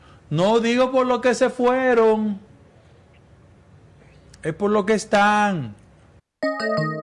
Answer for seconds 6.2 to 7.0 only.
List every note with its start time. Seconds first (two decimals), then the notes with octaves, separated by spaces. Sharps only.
6.43 C#4 D#5
6.60 A3 D#5
6.77 D#3 D#5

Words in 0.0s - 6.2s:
No digo por lo que se fueron. Es por lo que están.